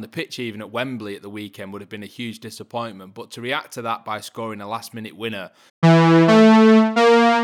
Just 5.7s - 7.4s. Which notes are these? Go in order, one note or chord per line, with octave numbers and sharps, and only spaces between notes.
E3
A3
A#3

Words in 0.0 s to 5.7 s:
the pitch even at Wembley at the weekend would have been a huge disappointment. But to react to that by scoring a last minute winner